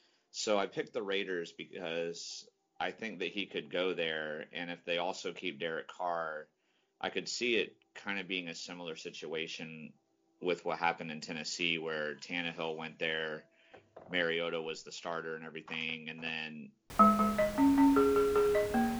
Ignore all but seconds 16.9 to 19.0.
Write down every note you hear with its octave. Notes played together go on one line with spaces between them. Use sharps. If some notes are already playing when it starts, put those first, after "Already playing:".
G#3
G#3
D#5
C#4
C#4
G#4
G#4
G#4
D#5
A#3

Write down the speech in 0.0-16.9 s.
So I picked the Raiders because I think that he could go there, and if they also keep Derek Carr, I could see it kind of being a similar situation with what happened in Tennessee, where Tannehill went there, Mariota was the starter and everything, and then